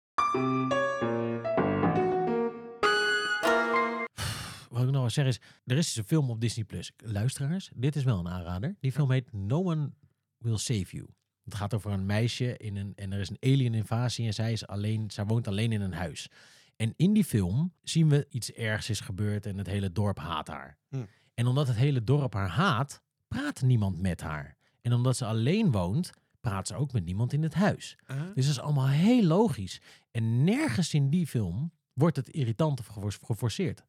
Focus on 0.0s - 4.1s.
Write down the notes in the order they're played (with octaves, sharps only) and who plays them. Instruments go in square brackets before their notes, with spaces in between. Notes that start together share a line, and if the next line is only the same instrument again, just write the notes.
[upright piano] D6
C3
C#5
A#2
E5
G1
A1
F#4
F#4
A#3
[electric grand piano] G#4 D#6 [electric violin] F#6
[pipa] E3 F4 A#4 [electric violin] A#3 [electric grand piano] E5
[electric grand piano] C6 C7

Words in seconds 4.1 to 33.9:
wat ik nog wel zeg is, er is dus een film op Disney Plus. Luisteraars, dit is wel een aanrader. Die film heet No One Will Save You. Het gaat over een meisje in een, en er is een alien invasie en zij, is alleen, zij woont alleen in een huis. En in die film zien we iets ergs is gebeurd en het hele dorp haat haar. Hm. En omdat het hele dorp haar haat, praat niemand met haar. En omdat ze alleen woont, praat ze ook met niemand in het huis. Dus dat is allemaal heel logisch. En nergens in die film wordt het irritant of gefor- geforceerd.